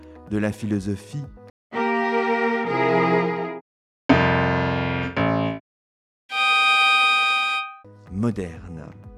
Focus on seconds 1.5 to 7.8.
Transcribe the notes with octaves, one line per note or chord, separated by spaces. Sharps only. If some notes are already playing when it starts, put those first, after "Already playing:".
A#3 G4 A#4
C3 F3 E4 G#4 A#4
C2 F2
A1
G5 D#6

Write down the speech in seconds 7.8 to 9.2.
moderne.